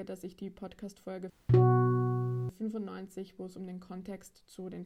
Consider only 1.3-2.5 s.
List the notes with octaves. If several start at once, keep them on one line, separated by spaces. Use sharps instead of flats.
B2 F#4